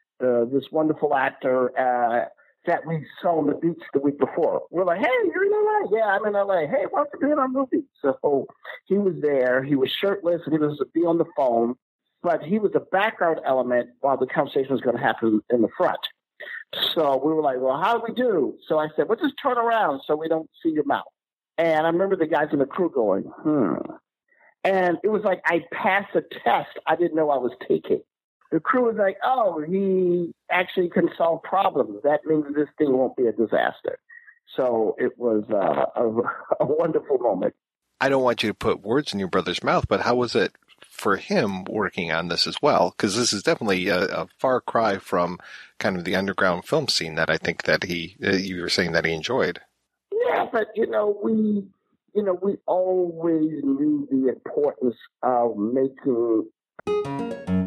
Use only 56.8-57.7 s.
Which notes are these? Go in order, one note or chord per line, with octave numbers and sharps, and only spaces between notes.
G#4
C#3
A#3
C#5
F#2